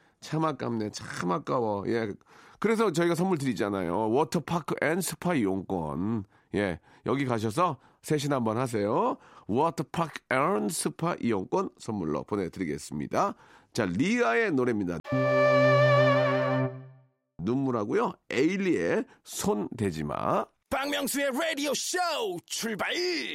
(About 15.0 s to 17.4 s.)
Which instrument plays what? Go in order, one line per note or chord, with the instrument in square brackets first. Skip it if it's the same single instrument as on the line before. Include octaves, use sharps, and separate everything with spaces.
[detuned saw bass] C3 [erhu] D5